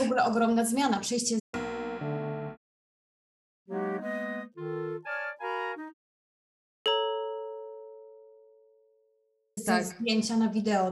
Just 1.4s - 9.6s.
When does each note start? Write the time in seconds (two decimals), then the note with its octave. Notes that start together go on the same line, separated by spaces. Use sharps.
1.54 B1 A#3
2.01 D3 A3
3.69 F#3 G#3 A#3 D#4 F#4 G4
4.01 G#3 A#3 B3 B4 D#5
4.56 D#3 F4 A4
5.05 C#5 D5 G#5 A5 F6
5.40 F#4 A#4 F5 G#5 A#5 B5
5.77 D#4
6.86 A4 C#5 A#5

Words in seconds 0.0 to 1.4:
ogóle ogromna zmiana, przejście